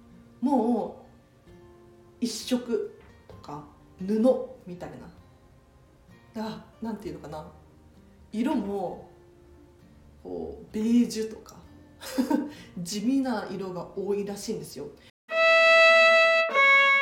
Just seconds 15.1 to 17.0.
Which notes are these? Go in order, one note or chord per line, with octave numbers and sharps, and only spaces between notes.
E5
C#5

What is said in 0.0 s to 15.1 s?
もう一色とか布みたいなあなんていうのかな。色もこうベージュとか地味な色が多いらしいんですよ。